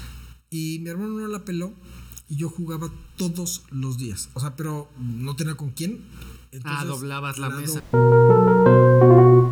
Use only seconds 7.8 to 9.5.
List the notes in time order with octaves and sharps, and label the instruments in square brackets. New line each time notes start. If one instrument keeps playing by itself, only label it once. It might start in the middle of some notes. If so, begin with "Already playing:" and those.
[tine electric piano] B2 A#4
A#4
F#3 A4
A#4
B2 C5
B2 F#4
F4
F#4